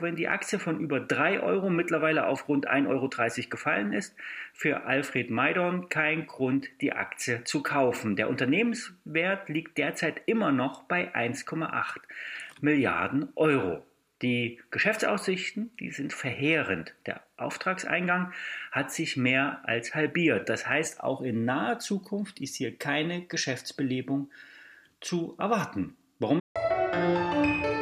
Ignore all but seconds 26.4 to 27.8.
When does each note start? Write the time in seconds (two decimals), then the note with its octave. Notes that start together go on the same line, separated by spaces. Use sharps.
26.56 E5
26.70 F#4
26.93 F3
27.16 A5
27.32 D4
27.44 D#7
27.64 A4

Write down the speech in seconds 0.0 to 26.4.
wenn die Aktie von über 3 Euro mittlerweile auf rund 1,30 Euro gefallen ist, für Alfred Maidon kein Grund, die Aktie zu kaufen. Der Unternehmenswert liegt derzeit immer noch bei 1,8 Milliarden Euro. Die Geschäftsaussichten, die sind verheerend. Der Auftragseingang hat sich mehr als halbiert. Das heißt, auch in naher Zukunft ist hier keine Geschäftsbelebung zu erwarten. Warum